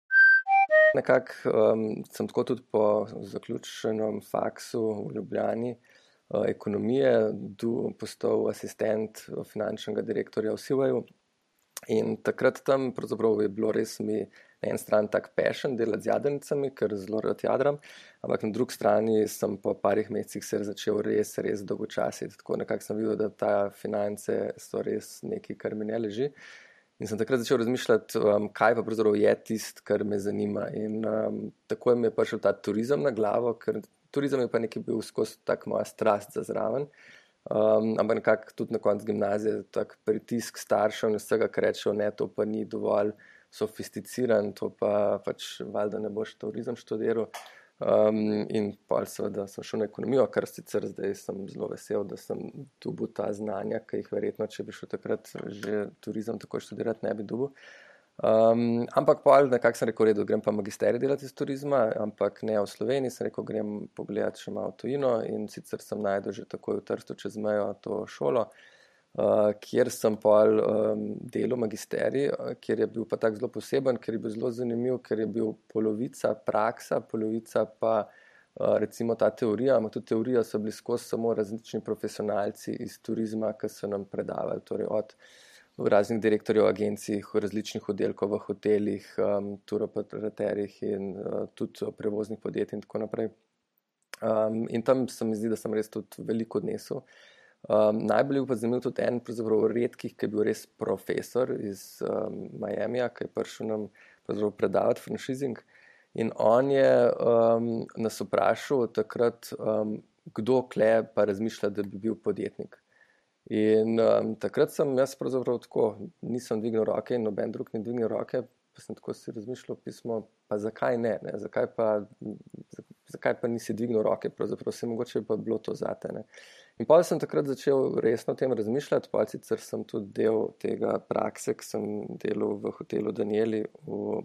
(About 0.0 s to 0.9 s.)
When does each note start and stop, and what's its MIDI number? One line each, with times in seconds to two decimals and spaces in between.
0.12 0.36 91
0.47 0.64 79
0.70 0.89 75